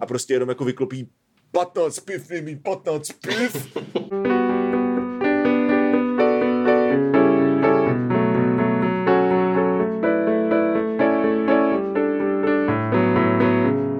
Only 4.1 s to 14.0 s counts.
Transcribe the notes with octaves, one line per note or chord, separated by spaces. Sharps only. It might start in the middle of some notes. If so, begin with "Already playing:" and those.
Already playing: G3
B3 F#4
G3
B3 F#4
B3
D4 G4
B3
D4 G4
B3
F#4 A4 D5
B3
F#4 A4 D5
C#3
G3 C#4 E4 A4
C#3
G3 C#4 E4 A4
B2
F#3 A3
B2
F#3 A3
F#3
C#4 F#4 A4
F#3
C#4 F#4 A4
A3
E4 B4 D5
A3
E4 B4 D5
A3
C#4 E4 A4 D5
A3
C#4 E4 A4 D5
G3
D4 A4
G3
D4 A4
A2
F#3 B3
A2
F#3 B3
C#3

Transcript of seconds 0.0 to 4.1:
a prostě jenom jako vyklopí 15 piv, mi 15 piv